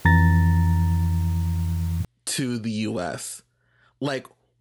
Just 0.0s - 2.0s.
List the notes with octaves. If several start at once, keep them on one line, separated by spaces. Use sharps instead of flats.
F2 E3 A#5 A6 A#6